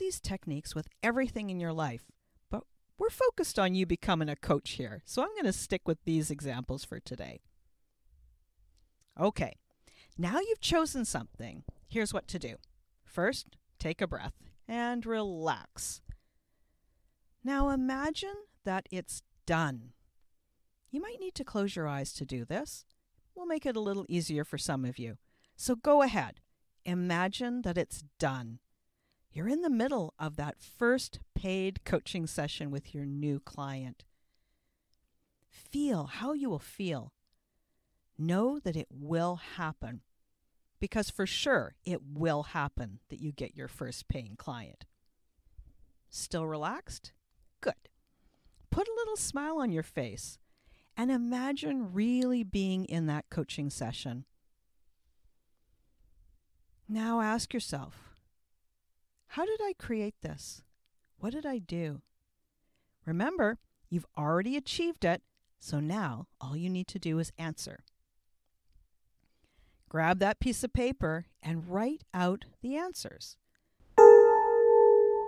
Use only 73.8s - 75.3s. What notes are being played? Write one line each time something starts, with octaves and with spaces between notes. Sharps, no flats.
G#4 A#4 A5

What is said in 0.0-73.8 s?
these techniques with everything in your life, we're focused on you becoming a coach here, so I'm going to stick with these examples for today. Okay, now you've chosen something. Here's what to do. First, take a breath and relax. Now imagine that it's done. You might need to close your eyes to do this. We'll make it a little easier for some of you. So go ahead. Imagine that it's done. You're in the middle of that first paid coaching session with your new client. Feel how you will feel. Know that it will happen. Because for sure it will happen that you get your first paying client. Still relaxed? Good. Put a little smile on your face and imagine really being in that coaching session. Now ask yourself how did I create this? What did I do? Remember, you've already achieved it, so now all you need to do is answer. Grab that piece of paper and write out the answers.